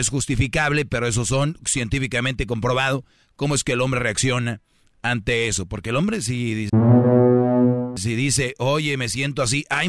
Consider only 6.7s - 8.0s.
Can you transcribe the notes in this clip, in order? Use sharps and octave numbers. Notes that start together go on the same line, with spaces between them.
A2
A#2
B2
B2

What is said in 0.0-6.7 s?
es justificable, pero eso son científicamente comprobado cómo es que el hombre reacciona ante eso. Porque el hombre si,